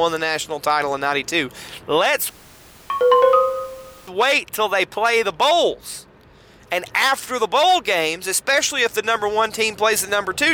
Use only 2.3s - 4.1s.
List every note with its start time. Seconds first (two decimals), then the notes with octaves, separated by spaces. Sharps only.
2.90 C#6
3.01 B4
3.12 C6
3.22 C5
3.33 D#6